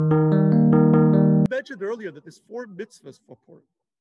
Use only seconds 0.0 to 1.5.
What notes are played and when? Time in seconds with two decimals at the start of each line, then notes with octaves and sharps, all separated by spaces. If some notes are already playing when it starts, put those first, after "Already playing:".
Already playing: D#3
0.11 D#3
0.32 G3
0.52 A#3
0.73 D#3
0.94 D#3
1.14 G3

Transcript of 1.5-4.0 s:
mentioned earlier that there's four mitzvahs for Purim.